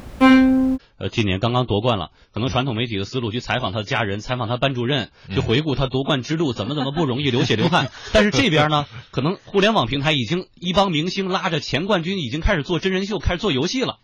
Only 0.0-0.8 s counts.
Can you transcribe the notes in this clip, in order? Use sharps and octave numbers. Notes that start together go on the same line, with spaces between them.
C4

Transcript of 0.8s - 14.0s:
呃，今年刚刚夺冠了，可能传统媒体的思路去采访他的家人，采访他班主任，去回顾他夺冠之路怎么怎么不容易，流血流汗。但是这边呢，可能互联网平台已经一帮明星拉着前冠军，已经开始做真人秀，开始做游戏了。